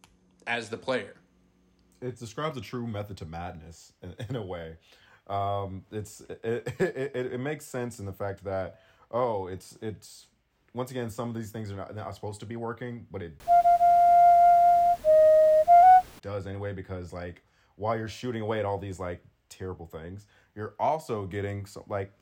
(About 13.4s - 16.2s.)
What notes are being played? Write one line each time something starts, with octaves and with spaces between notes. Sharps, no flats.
F5
F5
F5
D#5
F5
F#5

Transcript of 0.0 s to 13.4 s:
as the player. it describes a true method to madness in, in a way. Um, it's it, it, it, it makes sense in the fact that oh, it's it's once again some of these things are not, not supposed to be working, but it